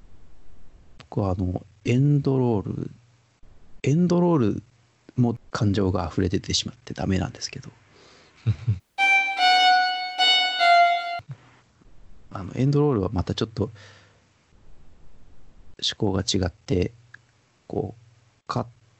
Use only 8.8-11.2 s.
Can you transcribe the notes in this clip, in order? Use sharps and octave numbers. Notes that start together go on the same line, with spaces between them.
G5
F#5
F#5
F5